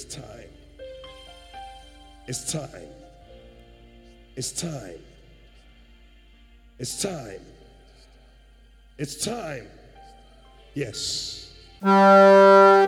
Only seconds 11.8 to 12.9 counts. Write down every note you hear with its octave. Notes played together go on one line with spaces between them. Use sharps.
G3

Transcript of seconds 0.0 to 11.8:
time. It's time. It's time. It's time. It's time. Yes.